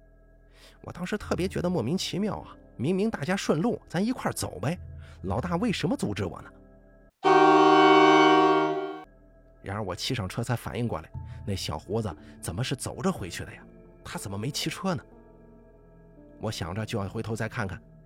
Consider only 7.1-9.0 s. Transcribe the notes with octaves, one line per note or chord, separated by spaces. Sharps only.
D#3 F#4 G4 F5 F#5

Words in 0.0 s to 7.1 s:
我当时特别觉得莫名其妙啊！明明大家顺路，咱一块走呗，老大为什么阻止我呢？